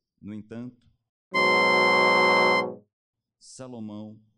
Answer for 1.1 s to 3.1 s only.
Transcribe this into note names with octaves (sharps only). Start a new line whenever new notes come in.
G#2 B2 F#3 C6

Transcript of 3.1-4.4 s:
Salomão